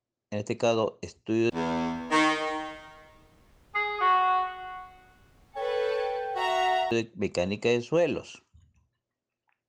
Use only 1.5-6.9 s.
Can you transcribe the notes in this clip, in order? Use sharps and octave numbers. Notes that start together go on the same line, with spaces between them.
E2
D#3
G#4
F#4
A4 B4 C#5 G5
F#4 E5 F#5 A#5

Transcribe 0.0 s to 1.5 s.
en este caso, estudio